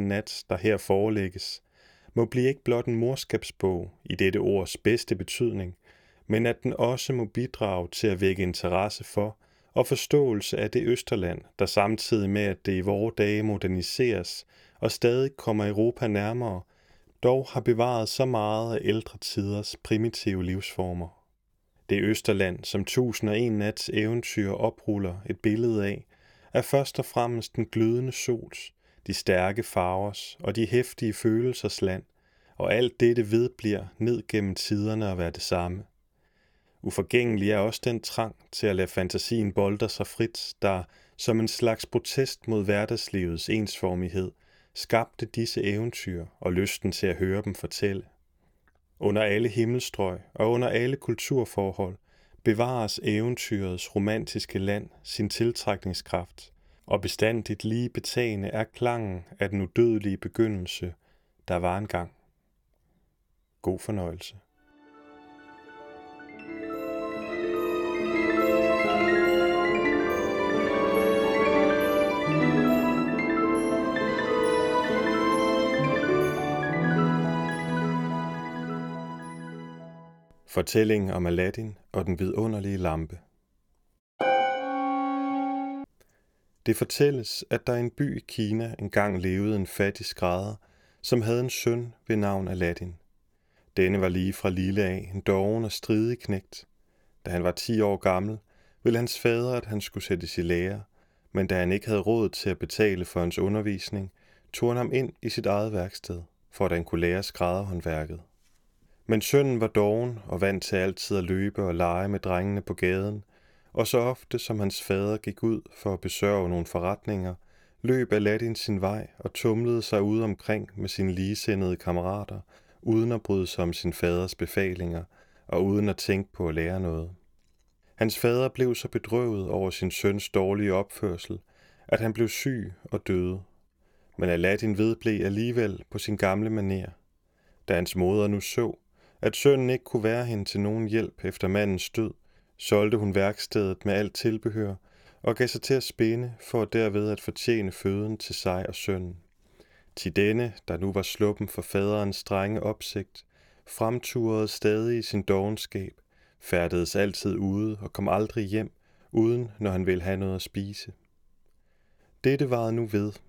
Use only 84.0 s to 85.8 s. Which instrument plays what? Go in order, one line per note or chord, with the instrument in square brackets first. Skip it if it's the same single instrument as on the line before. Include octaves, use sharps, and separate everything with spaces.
[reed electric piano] C5 [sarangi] F#5 [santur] G5
[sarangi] C#4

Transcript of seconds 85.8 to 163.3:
Det fortælles, at der i en by i Kina engang levede en fattig skrædder, som havde en søn ved navn Aladdin. Denne var lige fra lille af en doven og stridig knægt. Da han var 10 år gammel, ville hans fader, at han skulle sættes i lære, men da han ikke havde råd til at betale for hans undervisning, tog han ham ind i sit eget værksted, for at han kunne lære skrædderhåndværket. Men sønnen var doven og vant til altid at løbe og lege med drengene på gaden, og så ofte som hans fader gik ud for at besørge nogle forretninger, løb Aladdin sin vej og tumlede sig ud omkring med sine ligesindede kammerater, uden at bryde sig om sin faders befalinger og uden at tænke på at lære noget. Hans fader blev så bedrøvet over sin søns dårlige opførsel, at han blev syg og døde. Men Aladdin vedblev alligevel på sin gamle maner. Da hans moder nu så, at sønnen ikke kunne være hende til nogen hjælp efter mandens død, solgte hun værkstedet med alt tilbehør og gav sig til at spænde for derved at fortjene føden til sig og sønnen. Til denne, der nu var sluppen for faderens strenge opsigt, fremturede stadig i sin dogenskab, færdedes altid ude og kom aldrig hjem, uden når han ville have noget at spise. Dette varede nu ved,